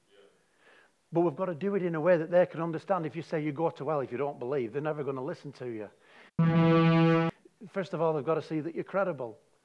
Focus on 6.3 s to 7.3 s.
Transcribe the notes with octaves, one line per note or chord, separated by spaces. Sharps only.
E3
E3